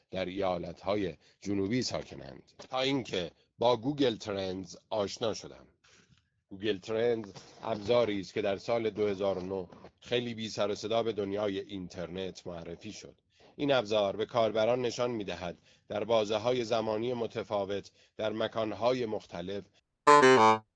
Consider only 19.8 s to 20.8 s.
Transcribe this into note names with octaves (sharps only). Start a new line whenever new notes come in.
D3
C3
A2